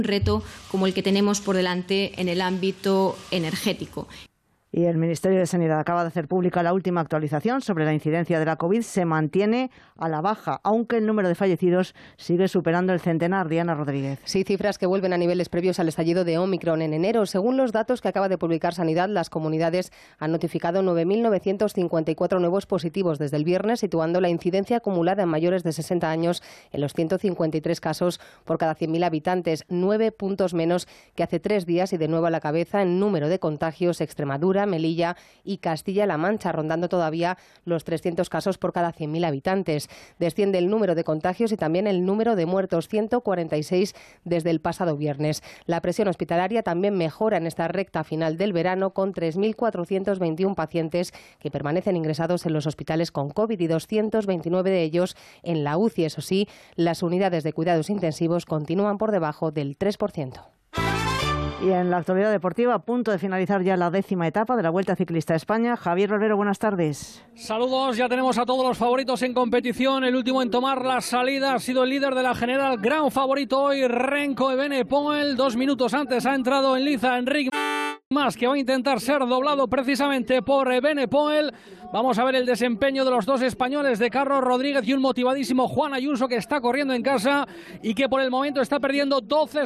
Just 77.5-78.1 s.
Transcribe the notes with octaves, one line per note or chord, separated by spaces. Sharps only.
D4 G4 A4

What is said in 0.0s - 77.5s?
reto como el que tenemos por delante en el ámbito energético. Y el Ministerio de Sanidad acaba de hacer pública la última actualización sobre la incidencia de la COVID. Se mantiene a la baja, aunque el número de fallecidos sigue superando el centenar. Diana Rodríguez. Sí, cifras que vuelven a niveles previos al estallido de Omicron en enero. Según los datos que acaba de publicar Sanidad, las comunidades han notificado 9.954 nuevos positivos desde el viernes, situando la incidencia acumulada en mayores de 60 años en los 153 casos por cada 100.000 habitantes, nueve puntos menos que hace tres días y de nuevo a la cabeza en número de contagios Extremadura Melilla y Castilla-La Mancha, rondando todavía los 300 casos por cada 100.000 habitantes. Desciende el número de contagios y también el número de muertos, 146 desde el pasado viernes. La presión hospitalaria también mejora en esta recta final del verano con 3.421 pacientes que permanecen ingresados en los hospitales con COVID y 229 de ellos en la UCI. Eso sí, las unidades de cuidados intensivos continúan por debajo del 3%. Y en la actualidad deportiva, a punto de finalizar ya la décima etapa de la Vuelta Ciclista a España. Javier Rivero, buenas tardes. Saludos, ya tenemos a todos los favoritos en competición. El último en tomar la salida ha sido el líder de la general, gran favorito hoy, Renko Ebenepoel. Dos minutos antes ha entrado en liza Enric